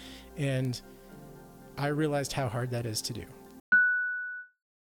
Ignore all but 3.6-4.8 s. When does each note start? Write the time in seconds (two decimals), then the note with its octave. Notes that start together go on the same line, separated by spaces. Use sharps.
3.72 F#6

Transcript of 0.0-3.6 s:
And I realized how hard that is to do.